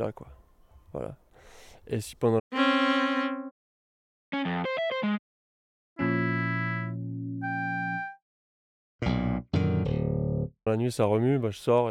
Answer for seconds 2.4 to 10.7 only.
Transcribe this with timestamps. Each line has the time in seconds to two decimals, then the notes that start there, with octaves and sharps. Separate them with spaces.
2.53 C4 C#4
4.33 C#4
4.45 F2
4.65 C5
4.78 E5
4.91 C5
5.03 G#3
5.99 A#2 F3 C#4 E4
7.43 G5
9.02 B1 A#2
9.53 F#2 A#2 D3 D#3
9.85 D1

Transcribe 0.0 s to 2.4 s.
là quoi. Voilà. Et si pendant